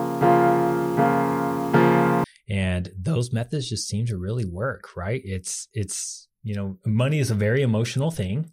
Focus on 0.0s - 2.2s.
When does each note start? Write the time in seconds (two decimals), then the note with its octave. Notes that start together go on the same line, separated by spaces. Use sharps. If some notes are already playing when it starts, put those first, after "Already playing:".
Already playing: C#3 F3 A#3 F4
0.21 C#3 F3 A#3 F4
0.97 C#3 F3 A#3 F4
1.73 C#3 F3 A#3 F4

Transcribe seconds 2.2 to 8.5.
And those methods just seem to really work, right? It's it's you know, money is a very emotional thing.